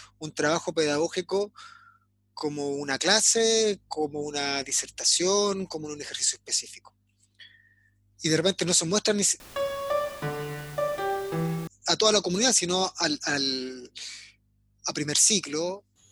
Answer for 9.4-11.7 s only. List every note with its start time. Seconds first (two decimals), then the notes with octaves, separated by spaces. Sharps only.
9.56 C#5
9.90 D5
10.22 D3
10.78 D5
10.98 G4
11.32 E3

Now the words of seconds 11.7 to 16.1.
a toda la comunidad, sino al, a primer ciclo